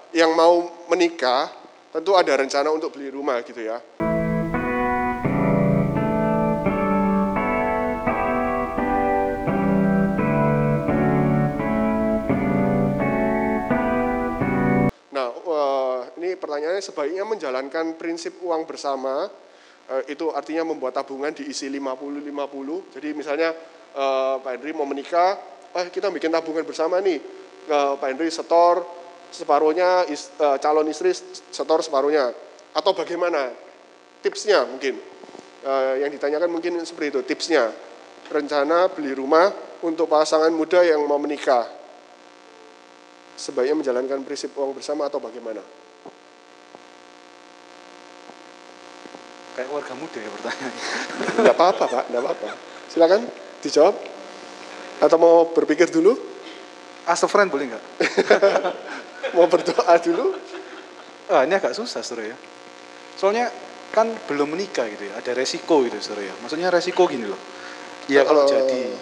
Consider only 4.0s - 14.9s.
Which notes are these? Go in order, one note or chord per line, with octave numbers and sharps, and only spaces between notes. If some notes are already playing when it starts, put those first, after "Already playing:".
Already playing: E3 A3 E4
B3 F#4 B4
C#3 E3 G3 D4
E3 A3 D4
G3 D4 A4 C#5
B3 E4 A4 C#5
B3 E4 G4 C#5
B3 D4 G4 B4
E3 G3 C#4 G4
D3 A3 E4 B4
D3 F#3 A3 C#4 F#4
A3 C#4 E4
C#3 G3 B3 D4
A3 C#4 F#4
B3 E4 G4 B4
C#3 G3 B3 F#4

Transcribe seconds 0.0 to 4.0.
yang mau menikah, tentu ada rencana untuk beli rumah gitu ya.